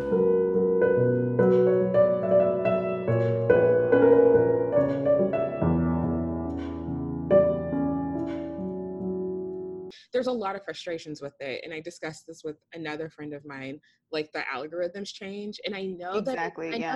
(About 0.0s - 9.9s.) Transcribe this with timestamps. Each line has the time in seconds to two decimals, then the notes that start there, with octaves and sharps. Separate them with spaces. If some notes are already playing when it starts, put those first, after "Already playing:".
Already playing: C#2 B4
0.11 F#3 A#4
0.54 F#3 A#4
0.82 B4
0.97 B2
1.39 F#3 B4
1.67 C#5
1.81 F#3
1.94 D5
2.23 F#3 E5
2.31 D5
2.40 E5
2.65 F#3 E5
3.08 A#2 C#5
3.50 A#1 B4
3.92 C#4 B4
4.02 A#4
4.12 B4
4.34 A#1 B4
4.72 D5
4.76 C#3 C#5
5.05 D5
5.19 G3
5.33 E5
5.62 E2
6.03 E2
6.45 C#4
6.88 C#3
7.31 G3 D5
7.72 C#4
8.15 E4
8.58 F#3
9.00 F#3